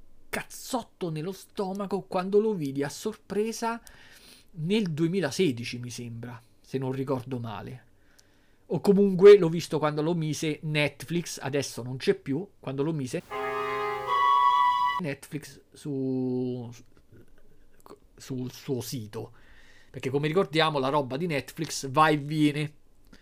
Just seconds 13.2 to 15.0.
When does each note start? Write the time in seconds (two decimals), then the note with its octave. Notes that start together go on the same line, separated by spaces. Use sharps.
13.31 C3 G#4
14.07 B5 C#6